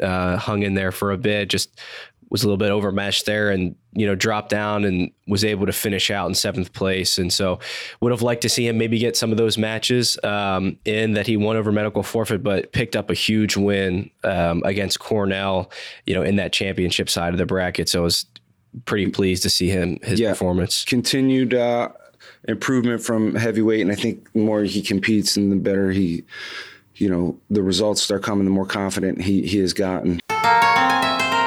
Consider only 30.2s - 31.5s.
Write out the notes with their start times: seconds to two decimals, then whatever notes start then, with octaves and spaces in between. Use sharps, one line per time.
30.30 A4
30.44 A#3
30.62 C#5
30.76 C4
30.90 G#5
31.02 E5
31.19 C5
31.32 A#4